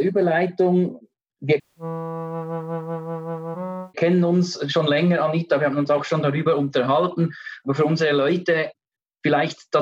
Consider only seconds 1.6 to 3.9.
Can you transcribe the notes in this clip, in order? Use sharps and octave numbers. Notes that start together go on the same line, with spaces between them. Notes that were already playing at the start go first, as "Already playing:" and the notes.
E3
F#3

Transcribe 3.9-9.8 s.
kennen uns schon länger, Anita, wir haben uns auch schon darüber unterhalten. Aber für unsere Leute vielleicht da